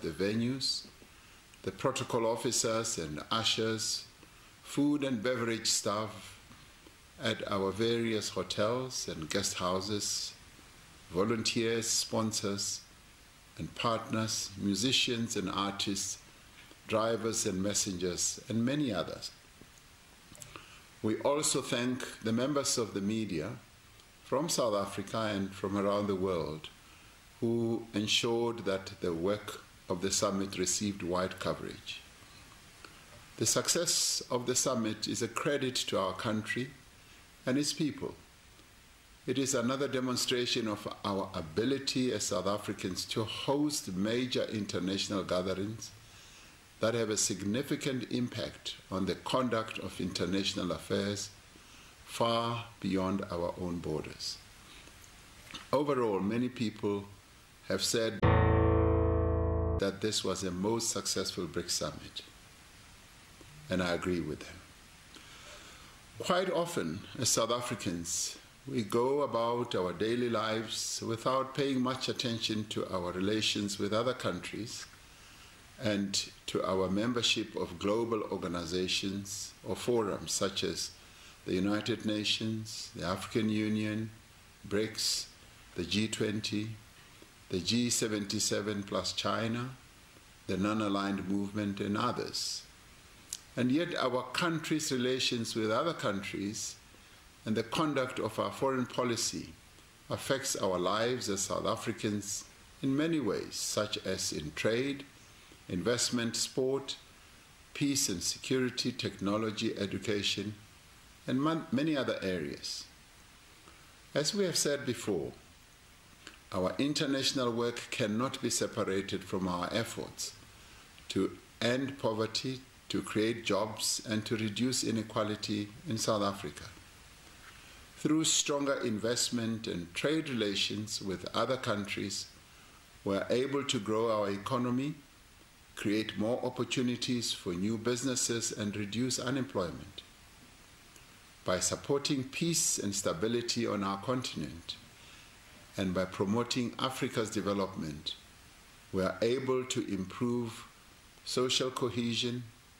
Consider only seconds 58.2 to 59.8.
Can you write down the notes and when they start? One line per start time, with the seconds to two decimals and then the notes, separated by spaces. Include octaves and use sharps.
58.22 A1 E2 A#6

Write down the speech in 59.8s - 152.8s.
that this was the most successful BRICS summit, and I agree with them. Quite often, as South Africans, we go about our daily lives without paying much attention to our relations with other countries and to our membership of global organizations or forums such as the United Nations, the African Union, BRICS, the G20, the G77 plus China, the non aligned movement, and others. And yet, our country's relations with other countries and the conduct of our foreign policy affects our lives as South Africans in many ways, such as in trade, investment, sport, peace and security, technology, education, and many other areas. As we have said before, our international work cannot be separated from our efforts to end poverty, to create jobs, and to reduce inequality in South Africa. Through stronger investment and trade relations with other countries, we're able to grow our economy, create more opportunities for new businesses, and reduce unemployment. By supporting peace and stability on our continent, and by promoting Africa's development, we are able to improve social cohesion